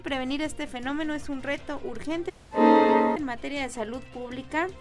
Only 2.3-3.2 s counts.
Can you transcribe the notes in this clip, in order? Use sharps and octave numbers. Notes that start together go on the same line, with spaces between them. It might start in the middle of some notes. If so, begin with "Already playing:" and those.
A#3 C#4 D#4 G#4 A4 C5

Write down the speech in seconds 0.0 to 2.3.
prevenir este fenómeno es un reto urgente